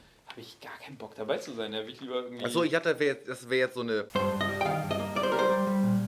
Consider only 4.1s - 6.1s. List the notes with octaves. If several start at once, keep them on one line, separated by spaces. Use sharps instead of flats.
G2 C5
G2
D#5
G3
G5
D#3 F5
G2
D#5
A#3
G3 D5
C5
G3 A#4
C5
G3
G3
A#2